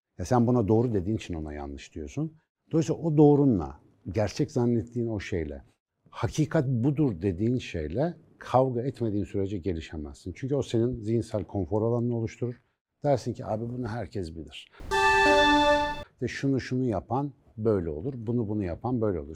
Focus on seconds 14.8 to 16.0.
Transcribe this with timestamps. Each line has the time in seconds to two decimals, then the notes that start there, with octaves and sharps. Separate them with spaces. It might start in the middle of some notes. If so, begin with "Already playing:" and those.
14.91 G4 A5
15.26 D4